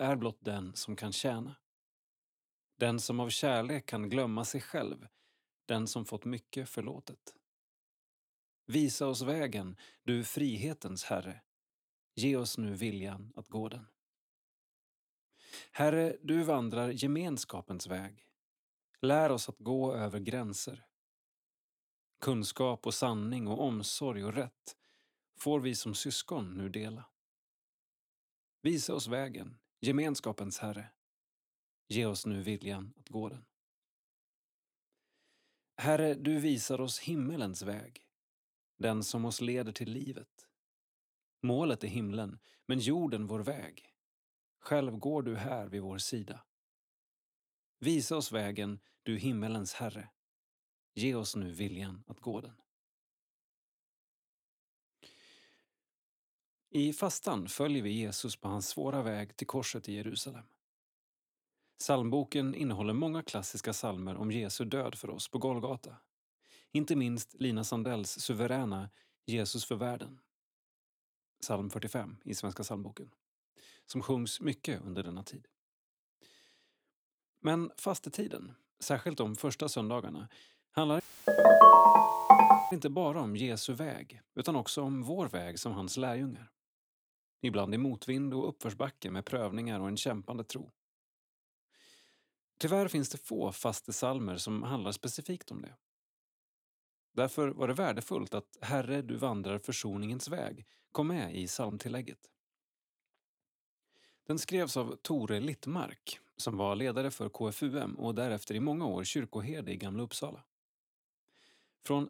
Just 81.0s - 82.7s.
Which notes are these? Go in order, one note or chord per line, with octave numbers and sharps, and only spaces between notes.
D5
D5
E5
D5
F4 A4 C#5 C#6
A#5
A#5
A5
G5
A5
G5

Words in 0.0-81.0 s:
är blott den som kan tjäna. Den som av kärlek kan glömma sig själv, den som fått mycket förlåtet. Visa oss vägen, du frihetens Herre. Ge oss nu viljan att gå den. Herre, du vandrar gemenskapens väg. Lär oss att gå över gränser. Kunskap och sanning och omsorg och rätt får vi som syskon nu dela. Visa oss vägen, gemenskapens Herre. Ge oss nu viljan att gå den. Herre, du visar oss himmelens väg, den som oss leder till livet. Målet är himlen, men jorden vår väg. Själv går du här vid vår sida. Visa oss vägen, du himmelens Herre. Ge oss nu viljan att gå den. I fastan följer vi Jesus på hans svåra väg till korset i Jerusalem. Salmboken innehåller många klassiska salmer om Jesu död för oss på Golgata. Inte minst Lina Sandells suveräna Jesus för världen. Psalm 45 i Svenska psalmboken, som sjungs mycket under denna tid. Men fastetiden, särskilt de första söndagarna, handlar